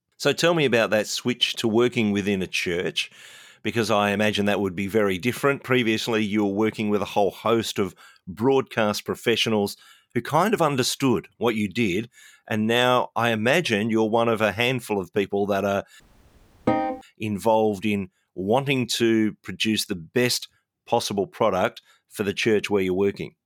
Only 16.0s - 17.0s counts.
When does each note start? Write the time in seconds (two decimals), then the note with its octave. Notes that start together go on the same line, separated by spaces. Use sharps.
16.67 C4 D#4